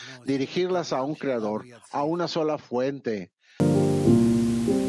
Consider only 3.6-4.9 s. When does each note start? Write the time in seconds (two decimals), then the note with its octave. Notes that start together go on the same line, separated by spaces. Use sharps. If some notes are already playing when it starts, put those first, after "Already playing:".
Already playing: G2 D3 F3 A#3 A#4
3.75 G4
4.05 C2 A#2 A#3 F4
4.68 G3 C4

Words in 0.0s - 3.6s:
dirigirlas a un creador, a una sola fuente.